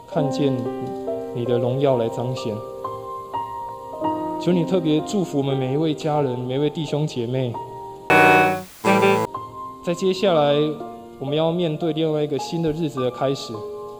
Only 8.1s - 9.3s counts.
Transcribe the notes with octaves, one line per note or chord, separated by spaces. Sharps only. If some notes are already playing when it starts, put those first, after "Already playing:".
Already playing: G2 D#3 F#3 F#4
A2 E3 G3
G3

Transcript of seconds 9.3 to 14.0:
在接下来我们要面对另外一个新的日子的开始。